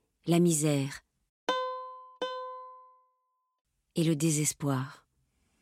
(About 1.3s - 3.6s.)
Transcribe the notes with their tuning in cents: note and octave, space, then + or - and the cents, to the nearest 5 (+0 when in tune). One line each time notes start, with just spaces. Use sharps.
C5 -40
C5 -45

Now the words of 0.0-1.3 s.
la misère